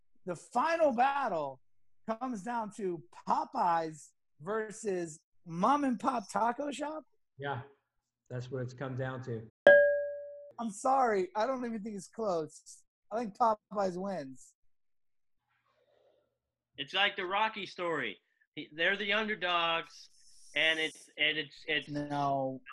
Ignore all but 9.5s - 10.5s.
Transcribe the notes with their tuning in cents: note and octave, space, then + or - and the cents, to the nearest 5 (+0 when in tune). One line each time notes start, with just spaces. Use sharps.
D5 -30